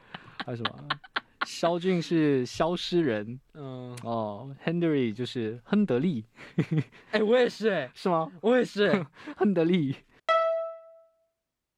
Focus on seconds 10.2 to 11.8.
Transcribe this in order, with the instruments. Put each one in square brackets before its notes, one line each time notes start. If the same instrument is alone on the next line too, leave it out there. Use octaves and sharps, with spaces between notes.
[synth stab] E5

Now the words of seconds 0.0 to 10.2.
还有什么？肖俊是消失人嗯，哦，Henry 就是亨德利，哎，我也是哎，是吗？我也是，亨德利